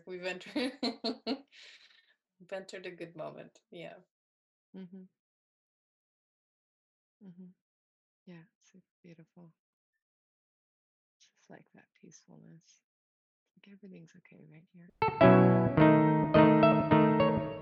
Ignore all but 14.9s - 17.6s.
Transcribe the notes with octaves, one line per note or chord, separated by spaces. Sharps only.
A4
B2 F#3 C#4 E4 E5
D#3 A3 D#4
D#3 A3 D#4 D#5
E5
D#3 A3 D#4
C#5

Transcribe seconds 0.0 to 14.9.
We've entered we've entered a good moment. Yeah. Mm-hmm. Mm-hmm. Yeah, super beautiful. Just like that peacefulness. Like everything's okay right here.